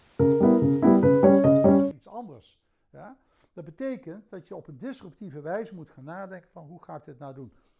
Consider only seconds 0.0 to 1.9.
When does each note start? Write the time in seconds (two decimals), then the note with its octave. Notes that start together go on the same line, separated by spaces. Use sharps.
0.19 C#3 A#4
0.40 G3 B3 E4
0.62 C#3
0.82 G3 B3 E4
1.03 C#3 B4
1.23 G3 C#4 C#5
1.44 C#3 D#5
1.64 G3 C#4 C#5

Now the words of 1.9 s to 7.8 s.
iets anders. Ja? Dat betekent dat je op een disruptieve wijze moet gaan nadenken van hoe ga ik dit nou doen.